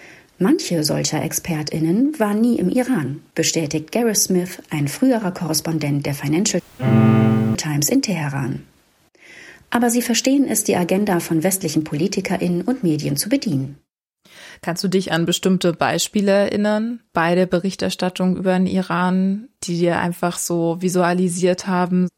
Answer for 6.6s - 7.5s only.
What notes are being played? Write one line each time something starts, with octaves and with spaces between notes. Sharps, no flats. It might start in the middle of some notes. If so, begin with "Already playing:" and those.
A2 C3